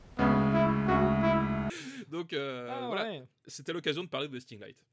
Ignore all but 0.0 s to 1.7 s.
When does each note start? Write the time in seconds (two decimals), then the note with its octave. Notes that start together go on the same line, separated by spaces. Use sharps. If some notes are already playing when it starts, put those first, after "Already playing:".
0.18 D2 C#3 G#3 B3
0.53 E4
0.88 D2 C#3 G#3 F#4
1.22 E4